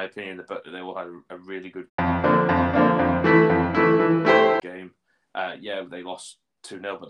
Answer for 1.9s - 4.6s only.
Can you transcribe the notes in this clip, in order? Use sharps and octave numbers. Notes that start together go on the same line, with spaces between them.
F2
D3 F3 A#3 D4
F2
D3 F3 A#3 D4
F2
E3 A3 E4
F2
E3 A3 E4
E3
A3 E4 G4 C5